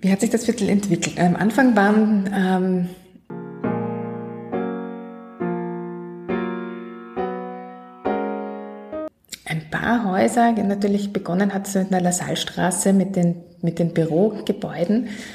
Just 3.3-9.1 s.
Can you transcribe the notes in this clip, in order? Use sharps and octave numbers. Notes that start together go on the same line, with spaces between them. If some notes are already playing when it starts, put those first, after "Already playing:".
Already playing: C#3 F3 A#3
A#2 F3 G#3
F#3 A#3 C#4 F#4
F3 A#3 F4
F#3 A#3 F4 A#4
F#3 B3 F#4
G#3 C#4 F#4 A#4
D#4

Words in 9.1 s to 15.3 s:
ein paar Häuser, natürlich begonnen hat es mit einer Lassalstraße, mit den mit den Bürogebäuden,